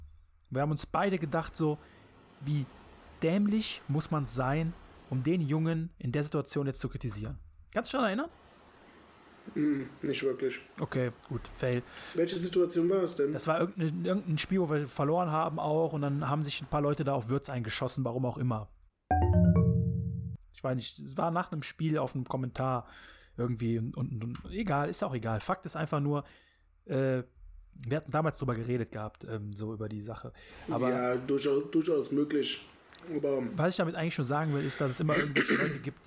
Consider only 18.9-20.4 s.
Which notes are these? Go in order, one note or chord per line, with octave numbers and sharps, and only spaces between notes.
E2
G2
F3
E3
B2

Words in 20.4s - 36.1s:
Ich weiß nicht, es war nach einem Spiel auf einem Kommentar irgendwie und, und, und egal, ist auch egal. Fakt ist einfach nur, äh, wir hatten damals drüber geredet gehabt, ähm, so über die Sache. Aber ja, durchaus, durchaus möglich. Aber Was ich damit eigentlich schon sagen will, ist, dass es immer irgendwelche Leute gibt,